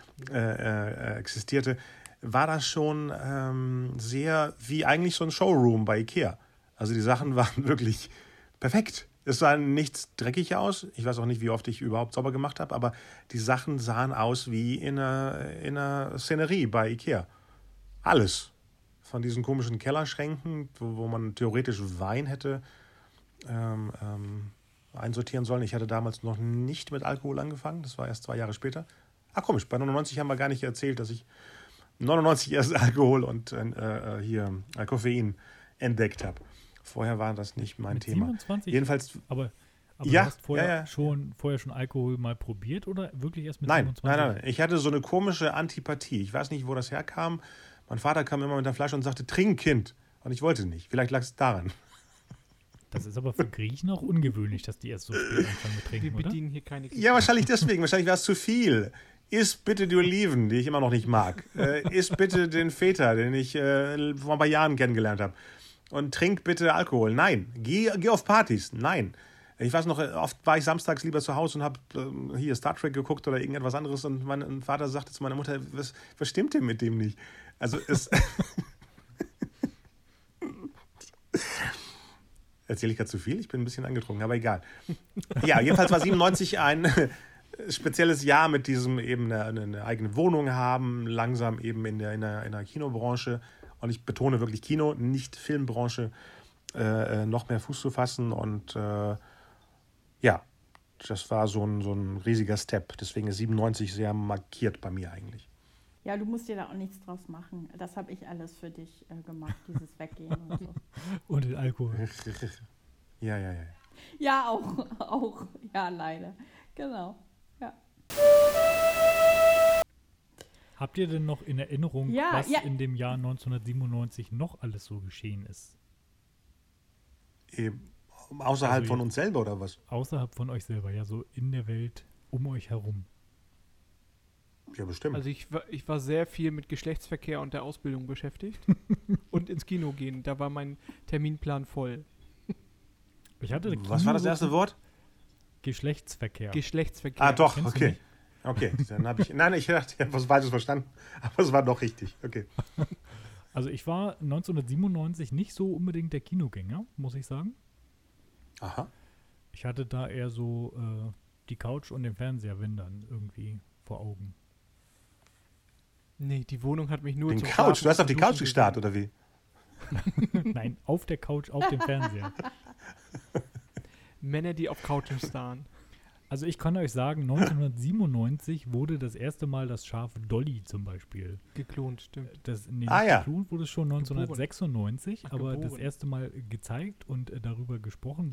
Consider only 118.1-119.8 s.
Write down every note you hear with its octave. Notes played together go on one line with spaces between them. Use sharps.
D5
E5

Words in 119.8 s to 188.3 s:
Habt ihr denn noch in Erinnerung, Ja, was ja. in dem Jahr 1997 noch alles so geschehen ist? Eben, außerhalb Also von uns selber oder was? Außerhalb von euch selber, ja, so in der Welt, um euch herum. Ja, bestimmt. Also ich war, ich war sehr viel mit Geschlechtsverkehr und der Ausbildung beschäftigt. und ins Kino gehen. Da war mein Terminplan voll. Ich hatte was war das erste Wort? Geschlechtsverkehr. Geschlechtsverkehr. Ah, doch, Kennst okay. Okay, dann habe ich. Nein, ich dachte, ich habe was Falsches verstanden. Aber es war doch richtig. Okay. also ich war 1997 nicht so unbedingt der Kinogänger, muss ich sagen. Aha. Ich hatte da eher so äh, die Couch und den Fernseher, wenn dann, irgendwie vor Augen. Nee, die Wohnung hat mich nur Den zum Couch, Schlafen du hast auf die Couch gestarrt, oder wie? Nein, auf der Couch, auf dem Fernseher. Männer, die auf Couchen starren. Also ich kann euch sagen, 1997 wurde das erste Mal das Schaf Dolly zum Beispiel. Geklont, stimmt. Das, nee, Ah, nicht ja. geklont wurde es schon 1996, Ach, aber das erste Mal gezeigt und äh, darüber gesprochen